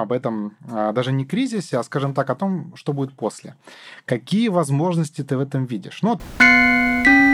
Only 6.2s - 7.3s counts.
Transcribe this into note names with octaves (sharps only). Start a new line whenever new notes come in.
B3 F#6 C7 C#7
C#4 B6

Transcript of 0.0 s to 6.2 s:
об этом, а, даже не кризисе, а, скажем так, о том, что будет после. Какие возможности ты в этом видишь? Ну, вот